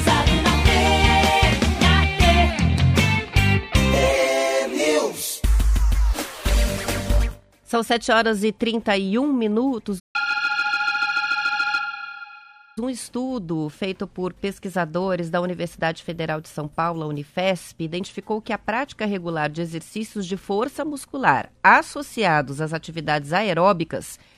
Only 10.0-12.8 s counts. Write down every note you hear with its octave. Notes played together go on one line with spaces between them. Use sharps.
G#5 F6